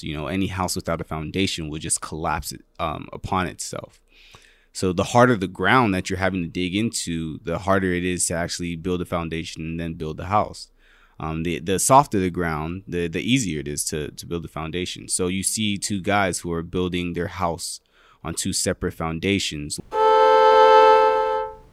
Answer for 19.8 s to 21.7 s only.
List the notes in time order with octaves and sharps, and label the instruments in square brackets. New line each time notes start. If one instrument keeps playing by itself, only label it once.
[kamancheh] A4 C5